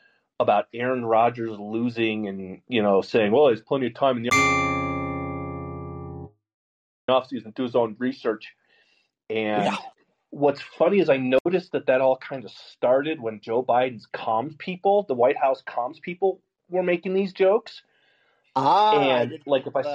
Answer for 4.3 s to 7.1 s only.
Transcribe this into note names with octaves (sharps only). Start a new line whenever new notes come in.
F2 C#3 C4 D6 C7 D7